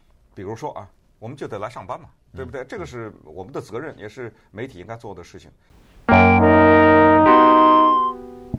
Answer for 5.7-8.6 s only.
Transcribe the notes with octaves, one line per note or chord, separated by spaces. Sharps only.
F#2 A#3 G5
D#4 A#4
B3 F#4 G4 C6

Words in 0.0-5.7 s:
比如说啊，我们就得来上班嘛，对不对？这个是我们的责任，也是媒体应该做的事情。